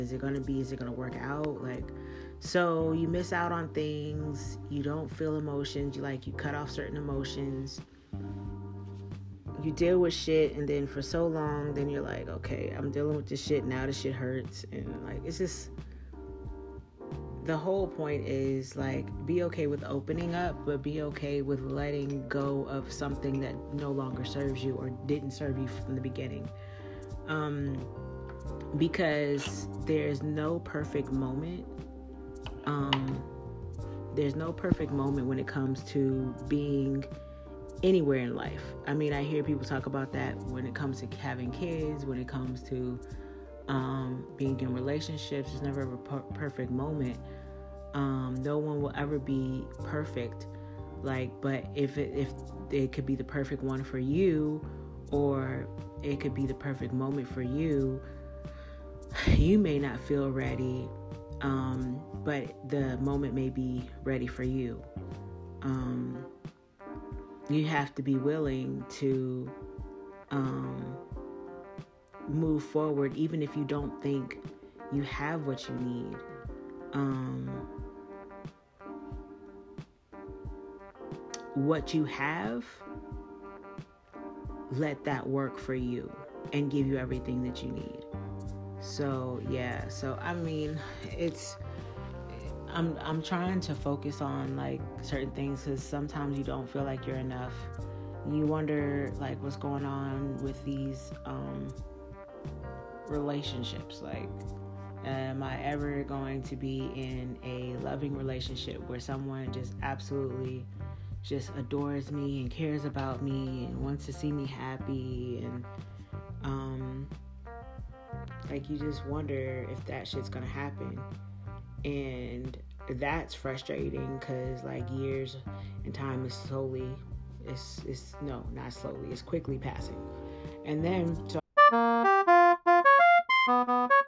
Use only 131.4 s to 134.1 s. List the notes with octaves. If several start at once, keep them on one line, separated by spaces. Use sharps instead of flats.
D5
A#3
G4
F4
F4
C#5
F5
C6
B3
B3
C#5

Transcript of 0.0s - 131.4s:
is it going to be, is it going to work out? Like, so you miss out on things, you don't feel emotions, you like, you cut off certain emotions. You deal with shit, and then for so long, then you're like, okay, I'm dealing with this shit. Now this shit hurts. And like, it's just, the whole point is like be okay with opening up but be okay with letting go of something that no longer serves you or didn't serve you from the beginning um, because there's no perfect moment um, there's no perfect moment when it comes to being anywhere in life i mean i hear people talk about that when it comes to having kids when it comes to um, being in relationships. There's never a per- perfect moment. Um, no one will ever be perfect. Like, but if it, if it could be the perfect one for you, or it could be the perfect moment for you, you may not feel ready, um, but the moment may be ready for you. Um, you have to be willing to um, move forward, even if you don't think you have what you need. Um, what you have, let that work for you and give you everything that you need. So, yeah, so I mean, it's I'm I'm trying to focus on like certain things cuz sometimes you don't feel like you're enough. You wonder like what's going on with these um relationships like am I ever going to be in a loving relationship where someone just absolutely just adores me and cares about me and wants to see me happy and um like you just wonder if that shit's gonna happen. And that's frustrating because like years and time is slowly it's it's no not slowly it's quickly passing. And then so